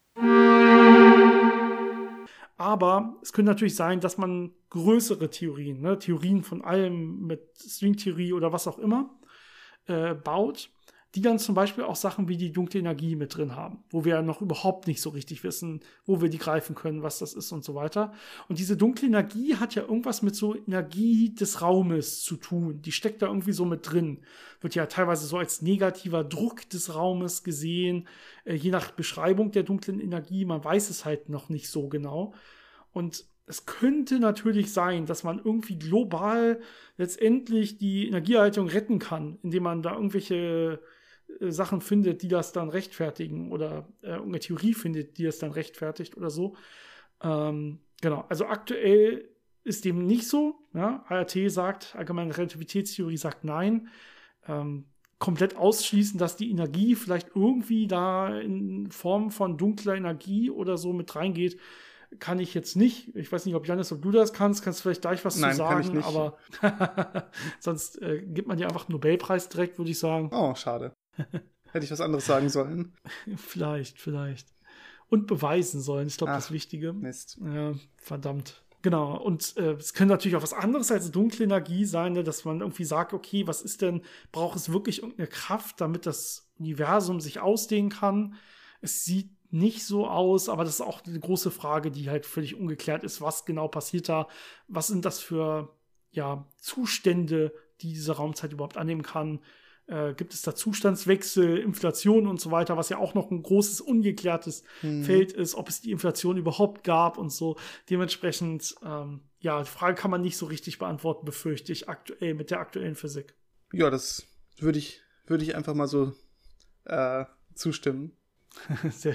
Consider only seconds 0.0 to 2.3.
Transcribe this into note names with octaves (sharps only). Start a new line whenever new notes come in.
A#3 G4